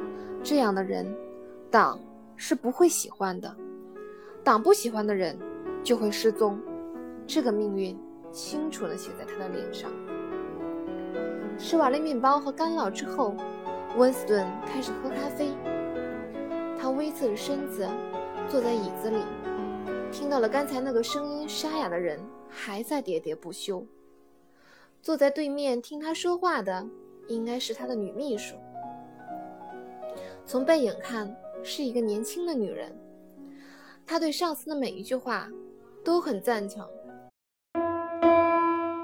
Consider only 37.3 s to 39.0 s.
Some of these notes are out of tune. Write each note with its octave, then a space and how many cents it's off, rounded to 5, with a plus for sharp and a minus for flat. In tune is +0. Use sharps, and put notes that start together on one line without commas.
E4 +35
E4 +30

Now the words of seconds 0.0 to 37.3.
这样的人，党是不会喜欢的。党不喜欢的人就会失踪，这个命运清楚地写在他的脸上。吃完了面包和干酪之后，温斯顿开始喝咖啡。他微侧着身子坐在椅子里，听到了刚才那个声音沙哑的人还在喋喋不休。坐在对面听他说话的应该是他的女秘书，从背影看是一个年轻的女人。他对上司的每一句话都很赞成，